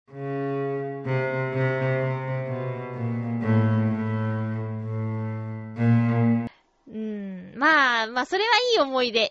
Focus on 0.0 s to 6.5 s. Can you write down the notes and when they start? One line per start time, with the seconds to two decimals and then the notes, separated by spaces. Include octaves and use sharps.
0.12 C#3
1.06 C3
1.53 C3
2.00 C3
2.47 B2
2.94 A#2
3.41 A2
3.88 A2
4.83 A2
5.77 A#2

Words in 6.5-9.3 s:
うん。まあ、まあ、それはいい思い出。